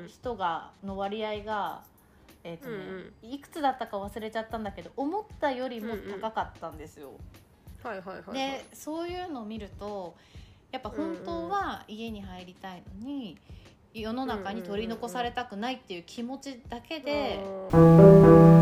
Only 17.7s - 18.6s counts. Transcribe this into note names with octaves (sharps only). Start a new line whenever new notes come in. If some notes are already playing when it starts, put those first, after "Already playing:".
E3
G3
E3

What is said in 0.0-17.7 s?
の人がの割合が、えーとねうんいくつだったか忘れちゃったんだけど思ったよりも高かったんですよ。はいはいはいはい、でそういうのを見るとやっぱ本当は家に入りたいのに、世の中に取り残されたくないっていう気持ちだけで